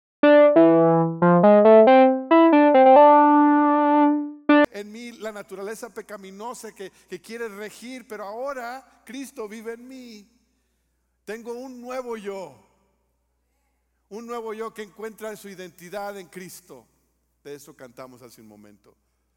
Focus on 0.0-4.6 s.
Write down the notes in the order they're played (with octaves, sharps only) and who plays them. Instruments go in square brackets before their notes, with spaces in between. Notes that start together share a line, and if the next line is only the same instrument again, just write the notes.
[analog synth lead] D4
E3
F3
G#3
A3
C4
E4
D4
C4
C4
D4
D4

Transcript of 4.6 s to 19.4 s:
en mí la naturaleza pecaminosa que, que quiere regir, pero ahora Cristo vive en mí. Tengo un nuevo yo, un nuevo yo que encuentra su identidad en Cristo. De eso cantamos hace un momento.